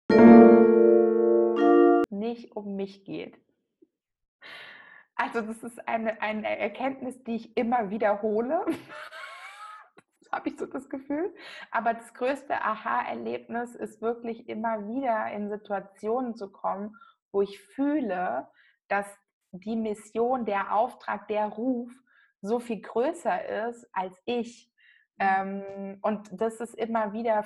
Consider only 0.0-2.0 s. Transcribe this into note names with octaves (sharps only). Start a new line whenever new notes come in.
A3 F4 A#4 D5 F5
A#3
A3
D4 F4 A#4 F5